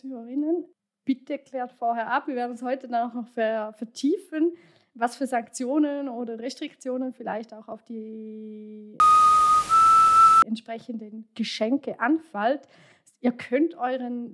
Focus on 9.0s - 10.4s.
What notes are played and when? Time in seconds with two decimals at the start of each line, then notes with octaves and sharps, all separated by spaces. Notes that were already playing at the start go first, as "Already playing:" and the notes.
Already playing: D#6
9.70 E6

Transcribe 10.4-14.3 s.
entsprechenden Geschenke anfällt. Ihr könnt euren